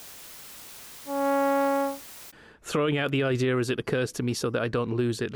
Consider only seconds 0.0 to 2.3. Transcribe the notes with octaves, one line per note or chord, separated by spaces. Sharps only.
C#4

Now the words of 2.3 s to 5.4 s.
throwing out the idea as it occurs to me so that I don't lose it